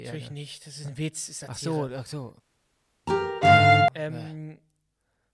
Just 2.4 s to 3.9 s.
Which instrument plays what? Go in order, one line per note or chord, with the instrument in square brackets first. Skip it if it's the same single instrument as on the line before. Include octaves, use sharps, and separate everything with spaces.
[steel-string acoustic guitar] G4 A#4 A#5
[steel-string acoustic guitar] G#2 D3 D#3 [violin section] F5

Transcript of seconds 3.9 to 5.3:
ja. Ähm,